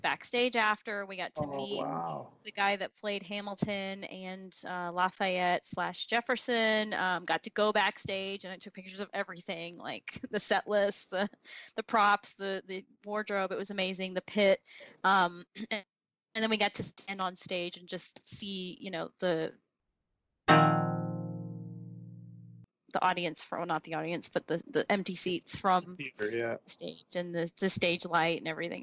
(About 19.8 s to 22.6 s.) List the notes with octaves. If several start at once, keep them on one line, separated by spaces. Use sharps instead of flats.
A#2 D#3 F3 C4 F#5 G#5